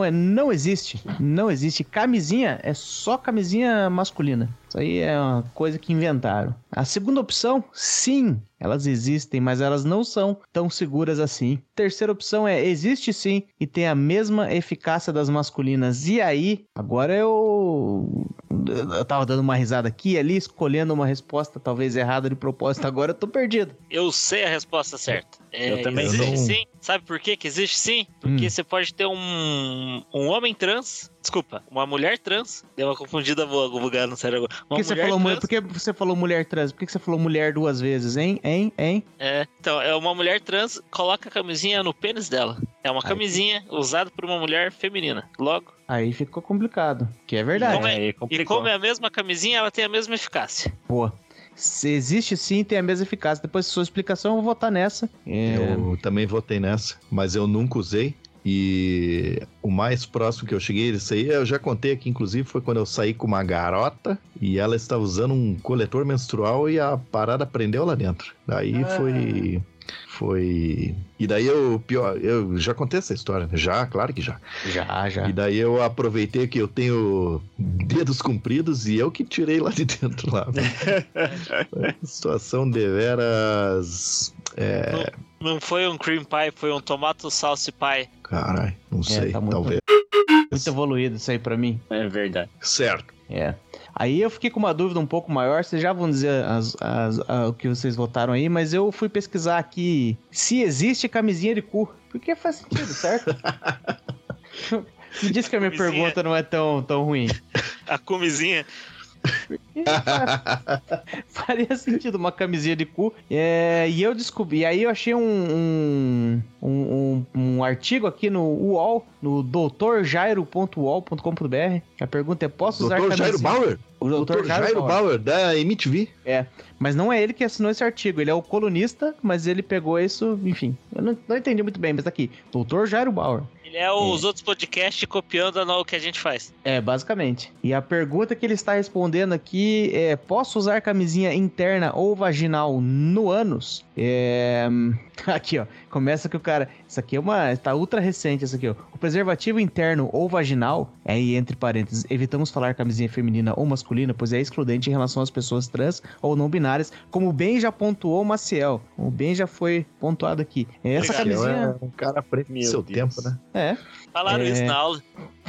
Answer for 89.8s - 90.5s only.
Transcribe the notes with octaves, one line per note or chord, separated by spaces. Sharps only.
G#4
G#4
D#4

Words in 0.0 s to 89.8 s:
é não existe. Não existe. Camisinha é só camisinha masculina. Isso aí é uma coisa que inventaram. A segunda opção, sim, elas existem, mas elas não são tão seguras assim. Terceira opção é existe sim e tem a mesma eficácia das masculinas. E aí, agora eu eu tava dando uma risada aqui e ali, escolhendo uma resposta talvez errada de propósito. Agora eu tô perdido. Eu sei a resposta certa. É, Eu também existe sei. sim. Sabe por quê que existe sim? Porque Hum. você pode ter um, um homem trans. Desculpa, uma mulher trans. Deu uma confundida vou bugar no cérebro agora. Por Uma que, você falou, trans. por que você falou mulher trans? Por que você falou mulher duas vezes, hein? Hein? Hein? É, então, é uma mulher trans, coloca a camisinha no pênis dela. É uma Ai. camisinha usada por uma mulher feminina. Logo. Aí ficou complicado. Que é verdade. Como é- aí E como é a mesma camisinha, ela tem a mesma eficácia. Pô. Se existe sim, tem a mesma eficácia. Depois da sua explicação, eu vou votar nessa. É, Eu também votei nessa, mas eu nunca usei. E o mais próximo que eu cheguei disso aí, eu já contei aqui, inclusive, foi quando eu saí com uma garota e ela estava usando um coletor menstrual e a parada prendeu lá dentro. Daí Ah. foi. Foi. E daí eu, pior, eu já contei essa história, né? Já, claro que já. Já, já. E daí eu aproveitei que eu tenho dedos compridos e eu que tirei lá de dentro lá. Uma situação deveras. É. Não foi um cream pie, foi um tomato salsa pie. Caralho, não É, sei, tá muito, talvez.